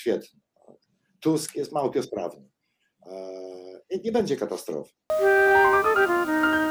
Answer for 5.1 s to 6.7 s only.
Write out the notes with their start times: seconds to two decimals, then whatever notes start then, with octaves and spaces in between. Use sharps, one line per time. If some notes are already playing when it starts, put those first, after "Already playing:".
Already playing: D#5
5.19 G4
5.38 D#5
5.47 G5
5.55 A#5
5.64 C6
5.73 D6
5.84 A4 D#6
5.96 G4 F6
6.07 F4
6.26 D#4
6.43 F6
6.53 G6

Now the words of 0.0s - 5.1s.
świetny. Tusk jest małpiosprawny. E, nie będzie katastrofy.